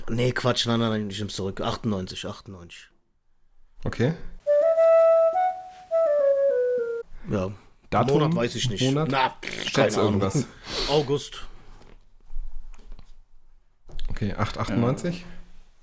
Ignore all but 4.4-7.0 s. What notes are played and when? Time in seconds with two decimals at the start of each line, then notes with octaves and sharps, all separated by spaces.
4.47 D5
4.62 E5
4.76 E5
5.34 F#5
5.91 E5
6.07 D5
6.20 C#5
6.36 C#5
6.50 B4
6.79 A#4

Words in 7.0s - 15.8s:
Ja. Datum, Monat weiß ich nicht. Monat? Na, keine Ahnung. Irgendwas. August. Okay, 898?